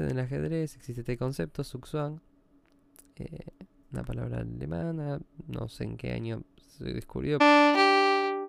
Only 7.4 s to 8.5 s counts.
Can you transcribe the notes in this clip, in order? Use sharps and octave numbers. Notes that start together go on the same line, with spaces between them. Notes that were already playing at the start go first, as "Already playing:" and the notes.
Already playing: D4
G4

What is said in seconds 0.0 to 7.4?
en el ajedrez existe este concepto, Zugzwang. eh, una palabra alemana, no sé en qué año se descubrió,